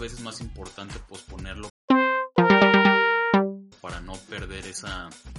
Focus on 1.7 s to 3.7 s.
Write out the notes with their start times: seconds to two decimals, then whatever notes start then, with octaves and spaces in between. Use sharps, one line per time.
1.90 C4 C5
2.37 F3 A#4
2.50 G3
2.62 G3
2.74 G3
2.85 G3
3.34 G3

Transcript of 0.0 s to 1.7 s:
veces más importante posponerlo